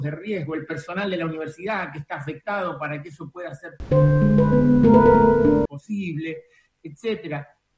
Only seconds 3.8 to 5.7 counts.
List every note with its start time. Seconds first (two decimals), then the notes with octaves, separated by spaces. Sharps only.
3.91 D3 C5
4.22 G#3
4.38 B4
4.52 B3
4.83 A3 A#4
4.94 B4
5.06 A#4
5.14 A3
5.45 D4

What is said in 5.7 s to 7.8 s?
posible, etcétera.